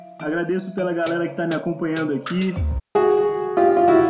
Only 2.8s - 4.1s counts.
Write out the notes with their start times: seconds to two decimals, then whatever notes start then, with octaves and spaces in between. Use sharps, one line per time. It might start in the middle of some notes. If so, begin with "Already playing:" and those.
2.95 F#4 G#4
3.57 F4 G4
3.77 F4
3.88 E4 F#4